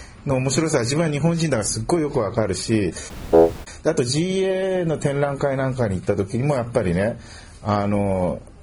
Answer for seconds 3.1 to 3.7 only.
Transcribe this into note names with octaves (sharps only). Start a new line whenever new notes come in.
E2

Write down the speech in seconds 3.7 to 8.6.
あと GA の展覧会なんかに行った時にもやっぱりね あの